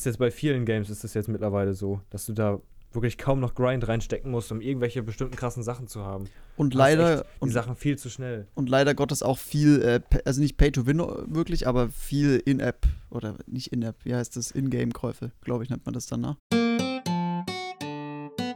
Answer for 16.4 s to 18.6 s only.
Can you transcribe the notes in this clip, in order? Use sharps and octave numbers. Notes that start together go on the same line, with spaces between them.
A#3
C4
F3
F#4
D3
B3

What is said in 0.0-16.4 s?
ist jetzt bei vielen Games ist das jetzt mittlerweile so, dass du da wirklich kaum noch Grind reinstecken musst, um irgendwelche bestimmten krassen Sachen zu haben. Und leider, die und, Sachen viel zu schnell. und leider Gottes auch viel, äh, also nicht Pay to Win wirklich, aber viel In-App oder nicht In-App, wie heißt das? In-Game-Käufe, glaube ich, nennt man das dann, ne?